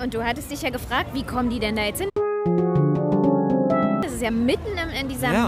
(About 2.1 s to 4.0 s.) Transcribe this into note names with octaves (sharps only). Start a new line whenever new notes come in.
G#4
F3
F#4
D3
D4
G3
C#4
C4
E5
G#3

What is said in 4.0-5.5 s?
Das ist ja mitten in, in dieser Ja.